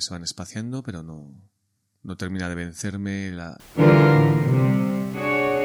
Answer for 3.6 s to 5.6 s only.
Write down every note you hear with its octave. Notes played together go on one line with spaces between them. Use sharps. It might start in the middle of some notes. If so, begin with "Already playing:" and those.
D3 E3 G3 D4 F4 A#4
A2
C3 G3
D4 F#4 G#4 C#5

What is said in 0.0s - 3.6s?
se van espaciando, pero no, no termina de vencerme la,